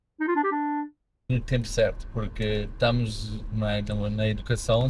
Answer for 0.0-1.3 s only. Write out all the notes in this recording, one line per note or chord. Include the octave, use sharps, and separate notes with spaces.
D#4
F4
D4
G4
D4